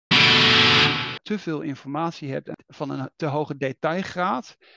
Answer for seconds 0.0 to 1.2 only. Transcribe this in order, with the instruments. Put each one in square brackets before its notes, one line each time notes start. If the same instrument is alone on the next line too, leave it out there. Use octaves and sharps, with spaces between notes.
[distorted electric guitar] B2 D3